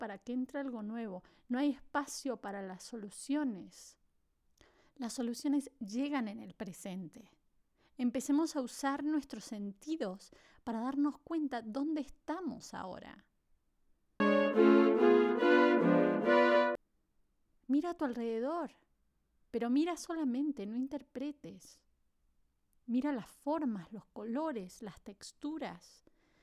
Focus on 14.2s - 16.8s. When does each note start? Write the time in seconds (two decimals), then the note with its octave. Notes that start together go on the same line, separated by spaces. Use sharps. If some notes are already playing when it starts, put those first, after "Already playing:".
Already playing: G#3 D4 C#5
14.53 A3 C#4 F4 A4
14.96 B3 F4 G#4
15.38 B3 D4 F4 B4
15.80 F3 G#3 B3 D4
16.22 B3 F4 B4 D5